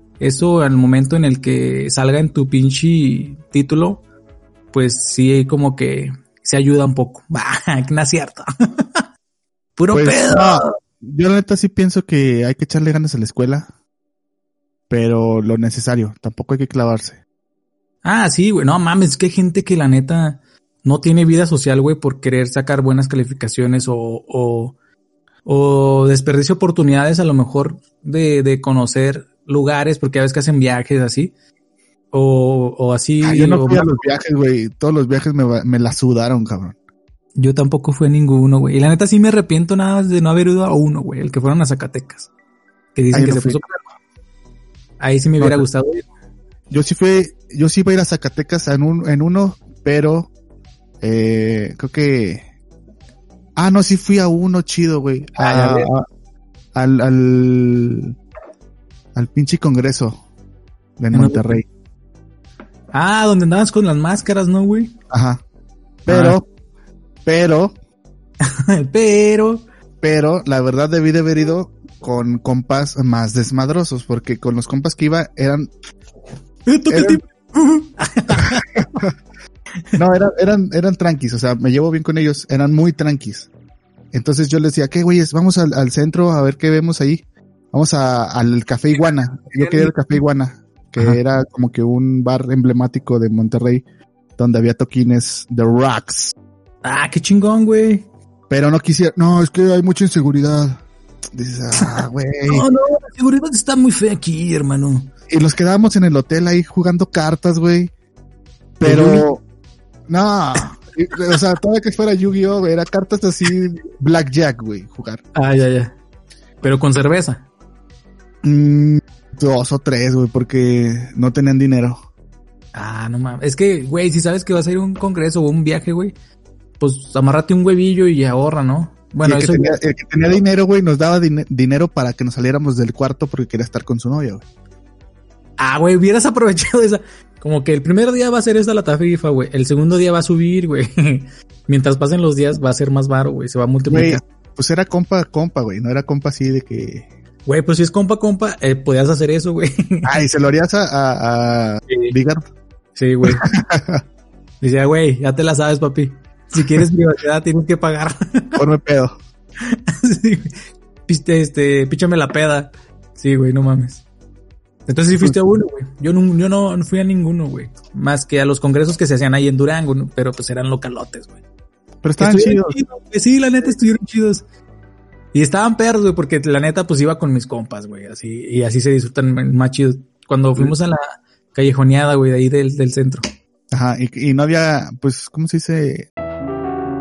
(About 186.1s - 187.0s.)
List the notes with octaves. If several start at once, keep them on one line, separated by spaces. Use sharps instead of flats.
E2 E5
C#3
G4
C#3 F#4
F#4
C#3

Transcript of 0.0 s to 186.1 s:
eso al momento en el que salga en tu pinche título, pues sí, como que se ayuda un poco. Bah, no es cierto. Puro pues, pedo. yo la neta sí pienso que hay que echarle ganas a la escuela pero lo necesario, tampoco hay que clavarse. Ah, sí, güey, no mames, que hay gente que la neta no tiene vida social, güey, por querer sacar buenas calificaciones o, o, o desperdicio oportunidades a lo mejor de, de conocer lugares, porque a veces que hacen viajes así. O, o así. Ah, yo no fui a los viajes, güey. Todos los viajes me, me la sudaron, cabrón. Yo tampoco fui a ninguno, güey. Y la neta sí me arrepiento nada más de no haber ido a uno, güey. El que fueron a Zacatecas. Que dicen que se puso Ahí sí me hubiera gustado. Yo sí fui, yo sí iba a ir a Zacatecas en un, en uno, pero eh, creo que ah no sí fui a uno chido, güey. Ah, al, al al pinche congreso de Monterrey. Ah, donde andabas con las máscaras, ¿no, güey? Ajá. Pero, pero, pero, pero, la verdad debí de haber ido con compas más desmadrosos, porque con los compas que iba eran... no, eran, eran, eran tranquis, o sea, me llevo bien con ellos, eran muy tranquis. Entonces yo les decía, ¿qué güeyes? Vamos al, al, centro a ver qué vemos ahí. Vamos a, al Café Iguana. Yo quería el Café Iguana, que era como que un bar emblemático de Monterrey, donde había toquines de rocks. Ah, qué chingón, güey. Pero no quisiera, no, es que hay mucha inseguridad. Dices, ah, güey. No, no, la seguridad está muy fea aquí, hermano. Y nos quedábamos en el hotel ahí jugando cartas, güey. Pero, no. o sea, todo que fuera Yu-Gi-Oh! era cartas así, Blackjack, güey, jugar. Ah, ya, ya. Pero con cerveza. Mm, dos o tres, güey, porque no tenían dinero. Ah, no mames. Es que, güey, si sabes que vas a ir a un congreso o un viaje, güey, pues amárrate un huevillo y ahorra, ¿no? Bueno, el, que tenía, el que tenía dinero, güey, nos daba dinero para que nos saliéramos del cuarto porque quería estar con su novia, güey. Ah, güey, hubieras aprovechado esa. Como que el primer día va a ser esta la tarifa, güey. El segundo día va a subir, güey. Mientras pasen los días va a ser más baro, güey. Se va a multiplicar. pues era compa, compa, güey. No era compa así de que. Güey, pues si es compa, compa, eh, podías hacer eso, güey. Ah, y se lo harías a, a, a sí. Sí, güey. Dice, güey, ya te la sabes, papi. Si quieres privacidad, tienes que pagar. Ponme pedo. sí, Piste, este, píchame la peda. Sí, güey, no mames. Entonces sí fuiste a uno, güey. Yo no, yo no, fui a ninguno, güey. Más que a los congresos que se hacían ahí en Durango, pero pues eran localotes, güey. Pero estaban chidos. Sí, la neta estuvieron chidos. Y estaban perros, güey, porque la neta pues iba con mis compas, güey, así, y así se disfrutan más chidos. Cuando fuimos a la callejoneada, güey, de ahí del, del centro. Ajá, y, y no había, pues, ¿cómo se dice?